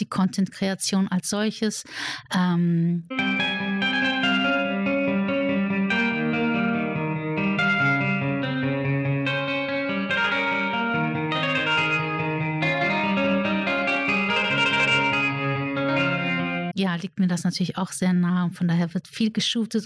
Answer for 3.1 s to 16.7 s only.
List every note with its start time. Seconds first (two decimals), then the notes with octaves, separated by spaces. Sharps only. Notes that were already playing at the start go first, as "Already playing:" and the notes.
Already playing: C4
3.19 G3 G5
3.39 G3 G#5
3.60 G3
3.82 C4 G5
3.93 G#5
4.02 C4 G5
4.23 G3 F5
4.44 C#4
4.65 G3
4.86 C#4
5.08 G3
5.28 C#4
5.49 G3
5.70 G3
5.90 A#3 G5
6.11 D#3
6.33 A#3
6.54 G3
6.75 D#3
6.96 D#3
7.16 D#3
7.37 G3
7.59 G3 F5
7.80 C#3
8.01 G3
8.21 C#3
8.43 C4
8.63 C#3
8.85 C#3
9.05 C#3
9.26 C#4 C5
9.48 C#4
9.68 C#4
9.89 G3
10.09 G3 C5
10.17 A#4
10.24 G#4
10.31 C#4 A#4
10.51 G3
10.73 A#3
10.94 D#3
11.15 D#3
11.32 C4 D#5
11.43 C#5
11.55 D#3 C5
11.66 A#4
11.77 D#3 G#4
11.99 D#3
12.19 D#3
12.40 D#3
12.62 C#4 F4
12.81 G3 F4
12.90 D#4
13.03 G3
13.17 C#4
13.24 G3
13.45 G3 D#4
13.67 C#4 F4
13.87 C#4 G4
14.08 G3 G#4
14.29 G#3 A#4
14.36 C5
14.44 A#4
14.50 C#3 C5
14.58 A#4
14.66 C5
14.71 G#3 A#4
14.80 C5
14.87 C#3 A#4
15.12 C#3 G#4
15.34 C#3
15.55 C#3
15.77 C#4
15.89 D#4
15.96 F3 F4
16.18 C4
16.39 F3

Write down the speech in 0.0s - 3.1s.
die Content-Kreation als solches, ähm,